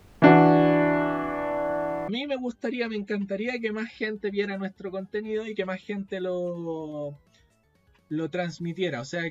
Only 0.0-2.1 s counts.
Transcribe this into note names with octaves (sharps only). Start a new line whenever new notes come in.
E3 D4 F#4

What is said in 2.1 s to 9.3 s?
mí me gustaría, me encantaría que más gente viera nuestro contenido y que más gente lo lo transmitiera, o sea,